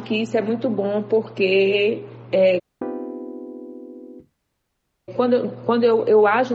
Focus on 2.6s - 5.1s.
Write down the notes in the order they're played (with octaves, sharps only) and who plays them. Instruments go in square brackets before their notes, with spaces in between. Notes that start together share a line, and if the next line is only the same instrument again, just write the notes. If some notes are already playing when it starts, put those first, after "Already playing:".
[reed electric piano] B3 C4 D#4 F4 G4 B4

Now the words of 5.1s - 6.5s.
quando, quando eu, eu ajo